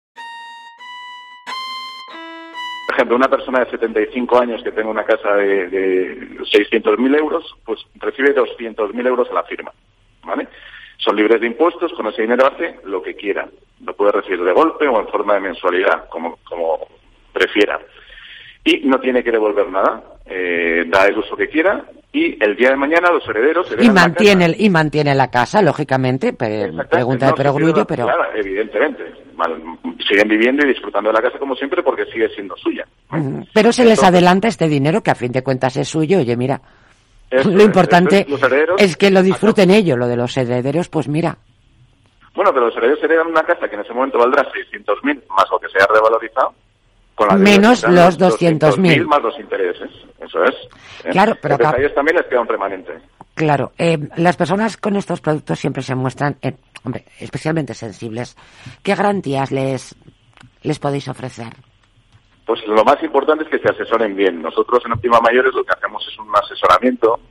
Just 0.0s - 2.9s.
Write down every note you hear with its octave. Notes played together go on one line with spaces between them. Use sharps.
A#5
B5
C6
E4
B5